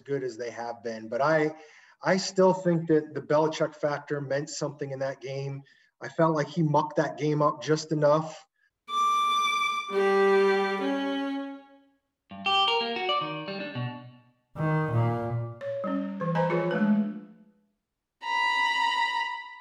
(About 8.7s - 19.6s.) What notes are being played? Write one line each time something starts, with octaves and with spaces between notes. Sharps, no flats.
D6
G3 G4
C#4
G2
G4
A#4
A#3
F#4
D5
D#3
G3
D4
B2
D#3
A#2
C#5
G3 C#4
E3 C5
B4 C5 D#5 G#5 A#5 B5
F3 F4 G#4 B4 C#5
G#3 A3 D4 B4
A#5 B5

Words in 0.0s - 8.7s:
good as they have been, but I, I still think that the Belichick factor meant something in that game. I felt like he mucked that game up just enough